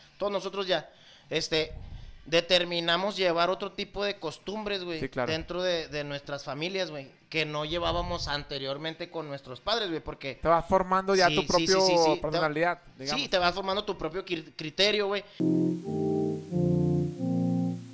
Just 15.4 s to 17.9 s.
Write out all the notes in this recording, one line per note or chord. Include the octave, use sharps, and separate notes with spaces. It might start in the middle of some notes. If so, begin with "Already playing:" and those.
Already playing: C3 F3 C4 D#4 G4
G2 D#3 A3 D#4 G4
F2 D3 F3
A#2 F3 C4